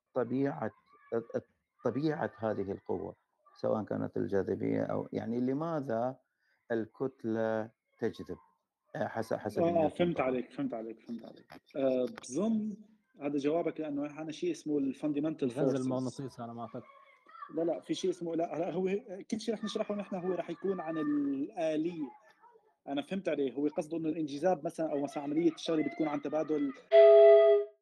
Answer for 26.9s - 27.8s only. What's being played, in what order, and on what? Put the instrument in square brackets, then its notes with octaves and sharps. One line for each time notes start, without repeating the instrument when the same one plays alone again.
[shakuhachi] G#4 [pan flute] E5